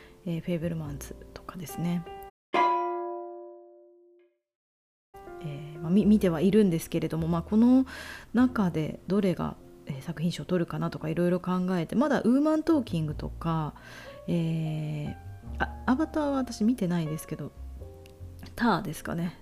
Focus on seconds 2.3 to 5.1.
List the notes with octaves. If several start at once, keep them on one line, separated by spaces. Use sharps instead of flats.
F4 D5 F5 G#5 B5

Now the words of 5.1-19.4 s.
えーまあ、見てはいるんですけれども、まあ、この中でどれが、作品賞を取るかなとかいろいろ考えてまだウーマントーキングとか、えー、あアバターは私見てないですけどターですかね。